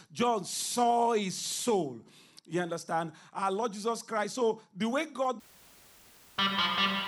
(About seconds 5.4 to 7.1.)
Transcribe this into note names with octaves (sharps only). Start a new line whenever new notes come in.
G3
F3
G3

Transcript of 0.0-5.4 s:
John saw his soul. You understand? Our Lord Jesus Christ. So, the way God